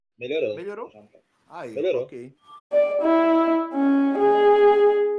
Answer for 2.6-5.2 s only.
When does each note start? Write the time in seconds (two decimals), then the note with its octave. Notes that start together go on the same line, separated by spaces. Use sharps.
2.73 D5
3.02 E4
3.74 C#4
4.18 G#4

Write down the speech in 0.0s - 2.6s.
Melhorou. Melhorou? Aí, Melhorou. ok.